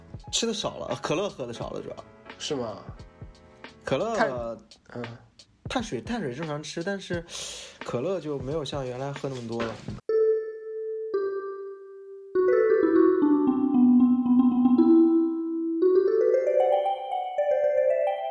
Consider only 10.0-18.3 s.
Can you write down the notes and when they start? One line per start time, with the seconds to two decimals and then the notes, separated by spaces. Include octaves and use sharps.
10.09 A4
11.14 G4
12.35 F#4
12.48 B4
12.53 A4
12.70 G4
12.83 E4
12.96 F#4
13.22 D4
13.47 C4
13.74 B3
14.00 C4
14.26 B3
14.39 C4
14.52 B3
14.65 C4
14.78 E4
15.82 F#4
15.95 G4
16.08 A4
16.21 B4
16.34 C5
16.47 D5
16.60 F#5
16.72 G5
16.86 G5
17.12 F#5
17.38 D5
17.51 C5
17.64 C5
17.77 D5
17.90 E5
18.07 G5